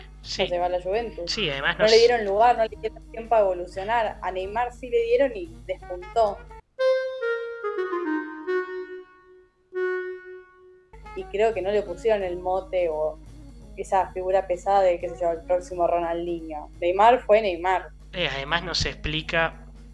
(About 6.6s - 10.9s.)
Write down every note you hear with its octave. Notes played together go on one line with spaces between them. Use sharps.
C5
A#4
G#4
F#4
F4
D#4
F#4
F#4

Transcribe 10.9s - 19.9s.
Y creo que no le pusieron el mote o esa figura pesada de, qué sé yo, el próximo Ronaldinho. Neymar fue Neymar. Eh, además no se explica